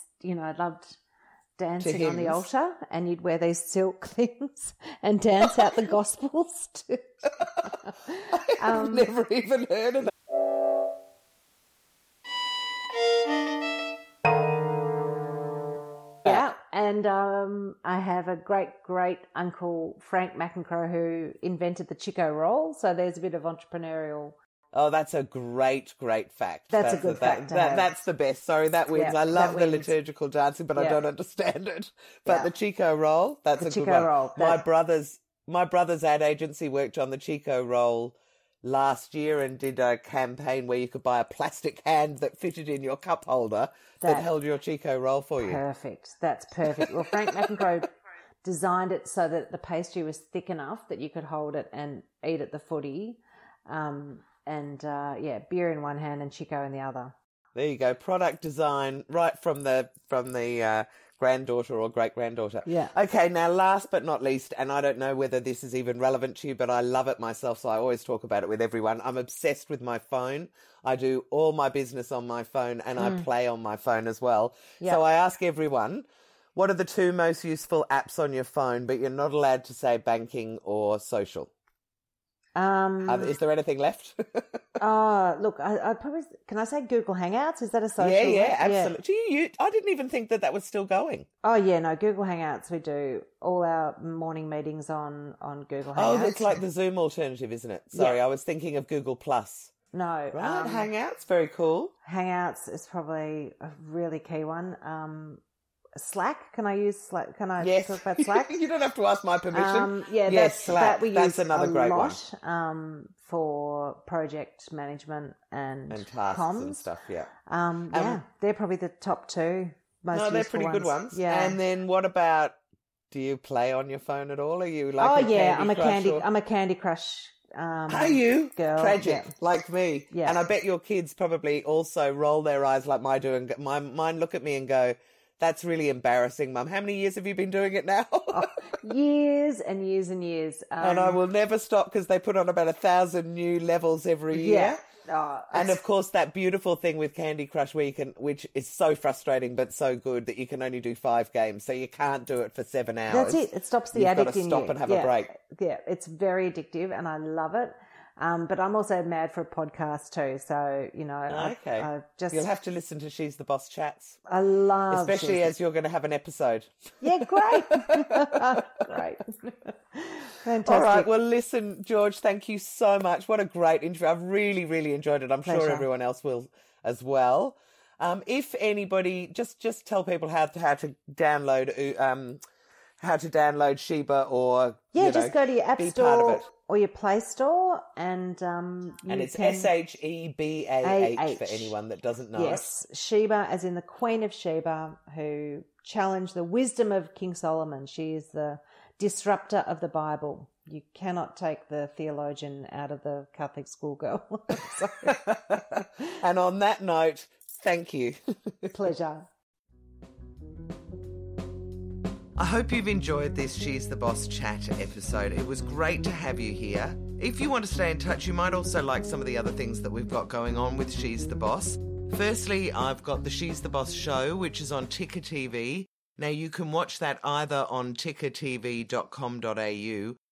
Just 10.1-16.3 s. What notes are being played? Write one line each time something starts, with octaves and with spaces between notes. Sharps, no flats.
C#4 G4 B4 C#5 D5 E5
B5
A#4 F5
D4 D#5
E5
D3 D#3 A4 F5 F#5 A#5 B5 D#7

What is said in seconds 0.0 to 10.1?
You know, I loved dancing on the altar, and you'd wear these silk things and dance out the gospels. To, I've never even heard of that.